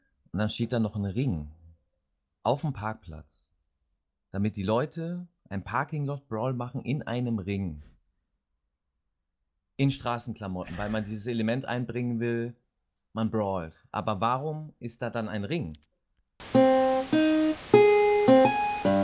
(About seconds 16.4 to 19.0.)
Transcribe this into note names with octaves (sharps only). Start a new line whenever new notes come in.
C4
D#4
G#4
C4
G#5
G2